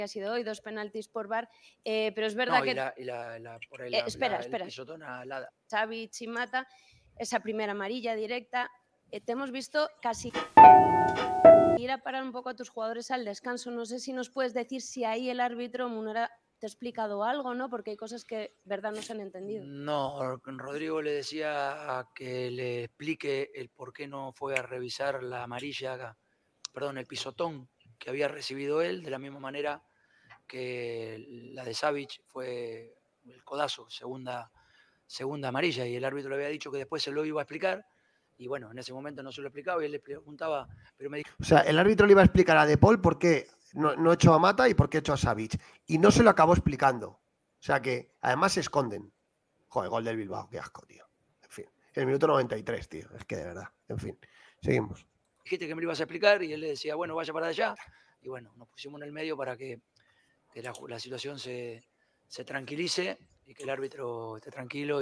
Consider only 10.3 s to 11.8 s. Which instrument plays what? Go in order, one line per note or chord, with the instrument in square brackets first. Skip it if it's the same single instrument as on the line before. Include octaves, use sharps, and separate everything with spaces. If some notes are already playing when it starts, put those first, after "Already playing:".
[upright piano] A5
F#5
E5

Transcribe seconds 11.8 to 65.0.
ir a parar un poco a tus jugadores al descanso. No sé si nos puedes decir si ahí el árbitro Munera te ha explicado algo, ¿no? Porque hay cosas que, verdad, no se han entendido. No, Rodrigo le decía que le explique el por qué no fue a revisar la amarilla, perdón, el pisotón que había recibido él, de la misma manera que la de Savic fue el codazo, segunda, segunda amarilla, y el árbitro le había dicho que después se lo iba a explicar. Y bueno, en ese momento no se lo explicaba y él le preguntaba, pero me dijo. O sea, el árbitro le iba a explicar a De Paul por qué no, no echó a Mata y por qué echó a Savic. Y no se lo acabó explicando. O sea que además se esconden. Joder, gol del Bilbao, qué asco, tío. En fin, el minuto 93, tío. Es que de verdad. En fin, seguimos. dijiste que me lo ibas a explicar y él le decía, bueno, vaya para allá. Y bueno, nos pusimos en el medio para que, que la, la situación se, se tranquilice y que el árbitro esté tranquilo